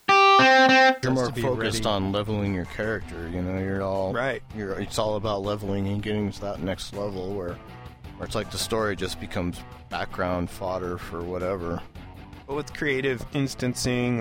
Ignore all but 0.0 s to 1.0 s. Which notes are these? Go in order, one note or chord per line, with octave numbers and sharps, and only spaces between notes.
G4
C4
C4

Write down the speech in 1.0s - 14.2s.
you're more to be focused ready. on leveling your character. You know, you're all right. You're, it's all about leveling and getting to that next level where, where it's like the story just becomes background fodder for whatever. But with creative instancing